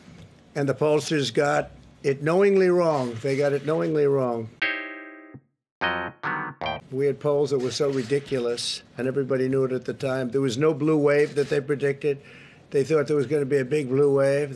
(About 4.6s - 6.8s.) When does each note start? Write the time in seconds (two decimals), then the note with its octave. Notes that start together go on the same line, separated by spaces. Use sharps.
4.62 D#4 E4 G4 C5 C#5
5.81 F2 F3 F#3 D#5
6.23 D3 D#3 F#3 G3 B3
6.61 D#2 A2 G5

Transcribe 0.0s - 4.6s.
And the pollsters got it knowingly wrong. They got it knowingly wrong.